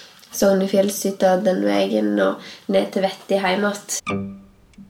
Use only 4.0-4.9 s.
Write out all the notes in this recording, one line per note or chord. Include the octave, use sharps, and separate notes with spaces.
G2 D6 D#6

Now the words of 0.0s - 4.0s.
Sognefjellshytta den veien og ned til Vetti hjem igjen.